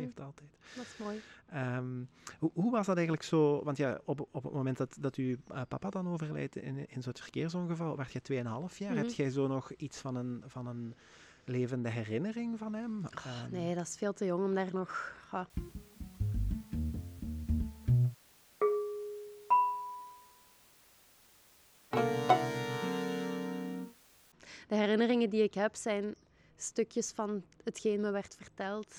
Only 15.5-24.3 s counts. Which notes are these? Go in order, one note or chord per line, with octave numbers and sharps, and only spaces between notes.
F4
G#3
F#3
G#2
G1
A3
D#2
F2
D#2
D#2
A3
B2
G#4
B5
C2 F#2 B2 D3 A#3 A4 A#4
E4 F#5
F#3 A#3 C4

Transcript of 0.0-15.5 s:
heeft altijd. Dat is mooi. Um, hoe, hoe, was dat eigenlijk zo? Want ja, op, op het moment dat, dat uw uh, papa dan overlijdt in, in zo'n verkeersongeval, werd je 2,5 jaar. Mm -hmm. Heb jij zo nog iets van een... Van een levende herinnering van hem? Um... Nee, dat is veel te jong om daar nog...